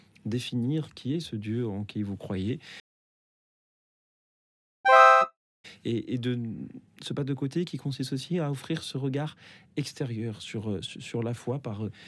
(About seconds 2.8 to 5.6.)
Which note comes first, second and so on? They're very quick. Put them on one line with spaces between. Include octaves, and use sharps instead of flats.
G5 C5 E5 D#6 E6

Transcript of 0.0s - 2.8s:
définir qui est ce Dieu en qui vous croyez